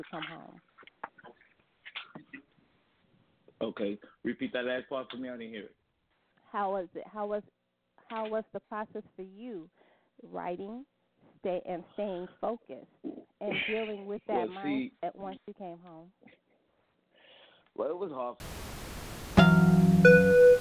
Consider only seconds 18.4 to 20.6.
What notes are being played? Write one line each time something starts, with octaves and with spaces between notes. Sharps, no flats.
F#2 E3 F#3 F5
B4